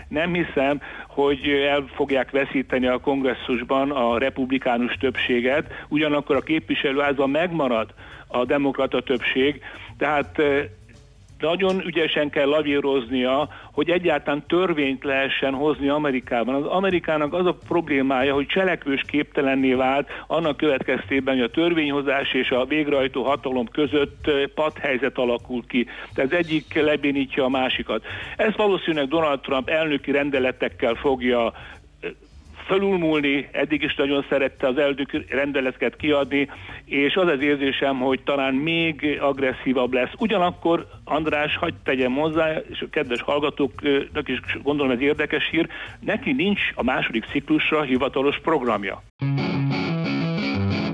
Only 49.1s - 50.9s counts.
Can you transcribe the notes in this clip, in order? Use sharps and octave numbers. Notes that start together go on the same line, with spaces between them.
C#3
F3 G#3 C#4 F#4
C#3
F3 G#3 C#4 F#4
E3
G#3 C#4
E3
G#3 C#4
G2
E3 G#3 C#4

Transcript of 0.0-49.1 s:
Nem hiszem, hogy el fogják veszíteni a kongresszusban a republikánus többséget, ugyanakkor a képviselőházban megmarad a demokrata többség, tehát nagyon ügyesen kell lavíroznia, hogy egyáltalán törvényt lehessen hozni Amerikában. Az Amerikának az a problémája, hogy cselekvős képtelenné vált annak következtében, hogy a törvényhozás és a végrehajtó hatalom között padhelyzet alakult ki. Tehát az egyik lebénítja a másikat. Ezt valószínűleg Donald Trump elnöki rendeletekkel fogja felülmúlni, eddig is nagyon szerette az elnök rendeleteket kiadni, és az az érzésem, hogy talán még agresszívabb lesz. Ugyanakkor, András, hagyd tegyem hozzá, és a kedves hallgatóknak is gondolom ez érdekes hír, neki nincs a második ciklusra hivatalos programja.